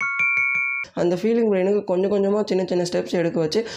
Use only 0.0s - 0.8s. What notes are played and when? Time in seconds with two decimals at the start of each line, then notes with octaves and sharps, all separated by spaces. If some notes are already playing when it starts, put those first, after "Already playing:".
0.01 C#6 F6 C#7
0.19 D7
0.37 C#7
0.55 D7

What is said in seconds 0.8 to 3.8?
அந்த ஃபீலிங் பிரெயினுக்கு கொஞ்சம் கொஞ்சமாக சின்ன சின்ன ஸ்டெப்ஸ் எடுக்க வச்சு